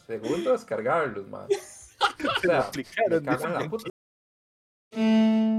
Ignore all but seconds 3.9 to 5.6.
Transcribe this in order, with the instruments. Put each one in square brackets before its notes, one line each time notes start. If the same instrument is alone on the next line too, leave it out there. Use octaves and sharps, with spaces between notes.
[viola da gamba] A3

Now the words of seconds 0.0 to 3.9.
Segundo, descargarlos, man. La puta.